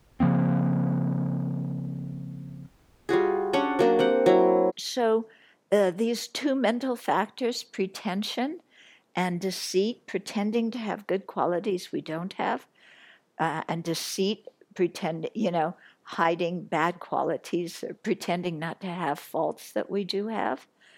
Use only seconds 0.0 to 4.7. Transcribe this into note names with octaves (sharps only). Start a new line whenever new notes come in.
C#3 F3 A#3 C4
G3 F4 F#4 G#4
C#4 D4 F#5
F#3 A#3 D4
C4 G4 F#5
F#3 E4